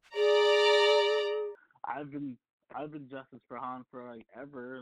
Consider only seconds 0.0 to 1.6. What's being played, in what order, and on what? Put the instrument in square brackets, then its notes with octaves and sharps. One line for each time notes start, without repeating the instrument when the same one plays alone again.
[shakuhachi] G#4 [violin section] D5 A#5